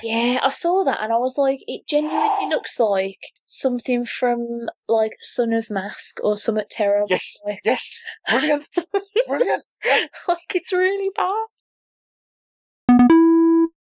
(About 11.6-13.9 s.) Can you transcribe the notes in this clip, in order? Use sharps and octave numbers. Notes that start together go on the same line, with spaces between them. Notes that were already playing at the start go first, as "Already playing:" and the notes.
B3
B3
E4